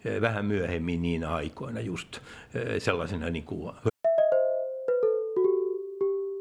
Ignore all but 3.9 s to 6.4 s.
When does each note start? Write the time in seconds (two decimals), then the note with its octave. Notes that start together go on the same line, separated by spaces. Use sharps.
4.04 E5
4.18 D#5
4.32 C5
4.88 B4
5.03 A4
5.37 F#4
5.44 G4
6.01 G4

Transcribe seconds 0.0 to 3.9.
vähän myöhemmin niin aikoina just sellaisena niin kuin